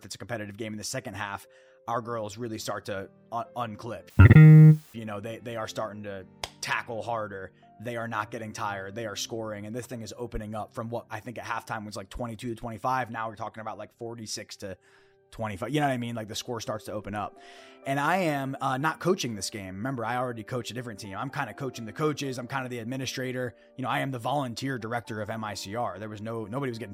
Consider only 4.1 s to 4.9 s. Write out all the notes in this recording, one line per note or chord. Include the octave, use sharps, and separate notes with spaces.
F#2
A#2
G2
D#3